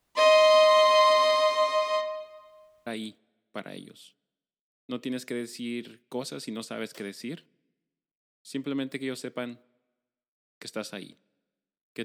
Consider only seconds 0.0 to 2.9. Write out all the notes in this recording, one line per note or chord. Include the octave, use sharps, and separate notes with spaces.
D#5 C6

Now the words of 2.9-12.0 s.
ahí para ellos. No tienes que decir cosas si no sabes qué decir. Simplemente que ellos sepan que estás ahí, que